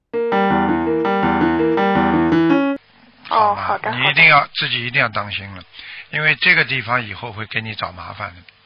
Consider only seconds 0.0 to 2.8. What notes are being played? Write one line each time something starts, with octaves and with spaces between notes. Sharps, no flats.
A#3
G3
E2
E3
A#3
G3
E2
E3
A#3
G3
E2
E3
E3
C#4